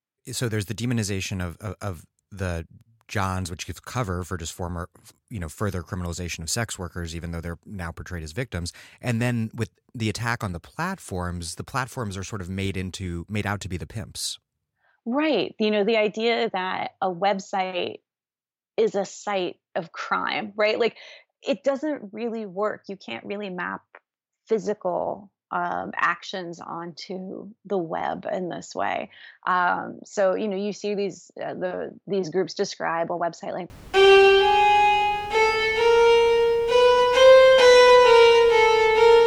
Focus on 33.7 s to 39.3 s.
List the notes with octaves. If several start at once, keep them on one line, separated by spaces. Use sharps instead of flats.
G4
G#4
A4
A#4
B4
C5
B4
A#4
A4
A#4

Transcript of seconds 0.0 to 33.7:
So there's the demonization of of, of the Johns, which gives cover for just former, you know, further criminalization of sex workers, even though they're now portrayed as victims. And then with the attack on the platforms, the platforms are sort of made into made out to be the pimps. Right. You know, the idea that a website is a site of crime, right? Like it doesn't really work. You can't really map physical um, actions onto the web in this way. Um, so you know you see these uh, the these groups describe a website like